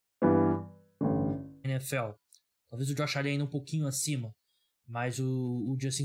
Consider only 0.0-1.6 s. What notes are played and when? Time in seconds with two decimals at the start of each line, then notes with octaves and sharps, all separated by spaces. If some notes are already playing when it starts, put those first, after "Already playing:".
0.22 G2 E3 G3 B3
1.01 A1 G2 D3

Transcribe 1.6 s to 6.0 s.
NFL. Talvez o Josh Allen ainda um pouquinho acima. Mas o, o Justin